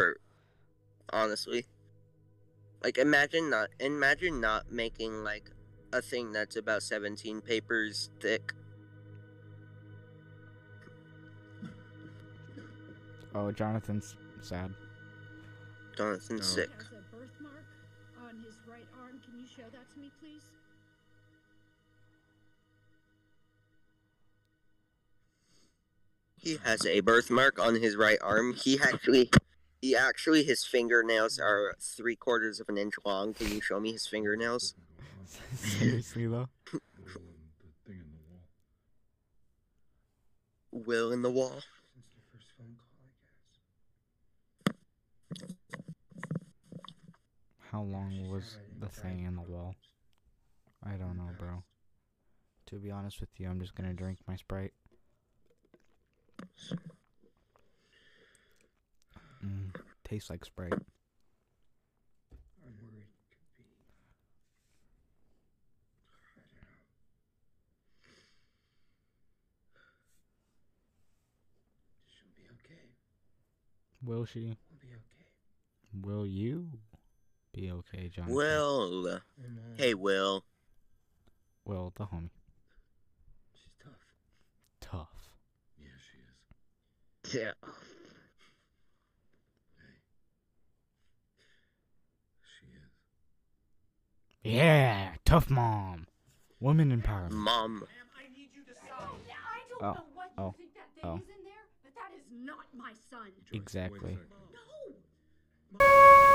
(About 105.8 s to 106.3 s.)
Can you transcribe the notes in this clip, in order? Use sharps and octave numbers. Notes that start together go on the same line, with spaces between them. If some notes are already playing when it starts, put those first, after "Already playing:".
Already playing: C#5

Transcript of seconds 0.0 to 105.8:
Or honestly, like imagine not imagine not making like a thing that's about seventeen papers thick. Oh, Jonathan's sad. Jonathan's No. sick. Has a birthmark on his right arm. Can you show that to me, please? He has a birthmark on his right arm. He actually, he actually, his fingernails mm-hmm. are three quarters of an inch long. Can you show me his fingernails? Seriously though. Will the thing in the wall. Will in the wall. Since the first phone call, I guess. How long was the thing in the wall? I don't know, bro. To be honest with you, I'm just gonna drink my Sprite. Mm, tastes like Sprite. I'm worried it could be. I don't know. She'll be okay. Will she? We'll be okay. Will you be okay, John? Will. Hey, Will. Will, the homie. she's tough. Tough. Yeah, she is. Yeah. She is. Yeah, tough mom. Woman empowerment. Mom. I don't Oh, know what oh, you think that thing oh. is in there, but that is not my son. Joyce, Exactly. Wait a second. No.